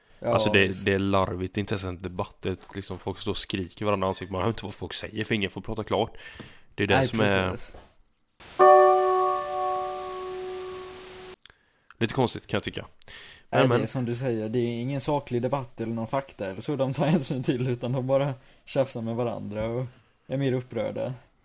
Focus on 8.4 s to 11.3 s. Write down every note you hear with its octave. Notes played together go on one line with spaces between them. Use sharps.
F#4 D5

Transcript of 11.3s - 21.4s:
lite konstigt kan jag tycka. Nej, Men, det är som du säger, det är ingen saklig debatt eller någon fakta eller så de tar hänsyn till utan de bara tjafsar med varandra och är mer upprörda.